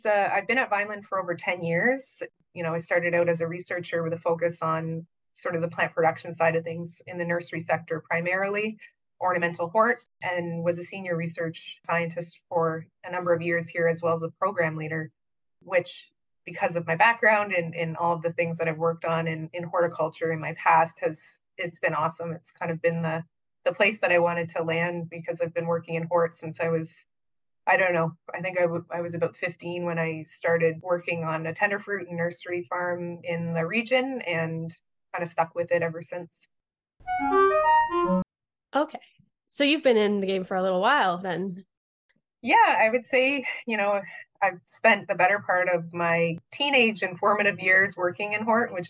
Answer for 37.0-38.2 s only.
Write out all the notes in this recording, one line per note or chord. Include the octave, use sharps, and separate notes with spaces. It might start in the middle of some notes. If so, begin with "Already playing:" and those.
F#5
C#4
G4
D#5
A#5
F4
F#3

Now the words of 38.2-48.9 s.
Okay. So you've been in the game for a little while then. Yeah, I would say, you know, I've spent the better part of my teenage and formative years working in Hort, which